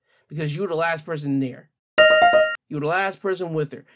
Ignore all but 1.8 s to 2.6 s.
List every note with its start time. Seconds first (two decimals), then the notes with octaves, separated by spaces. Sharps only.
1.98 D#5 F6 A#6 F7
2.10 D#5
2.22 F5
2.33 D#5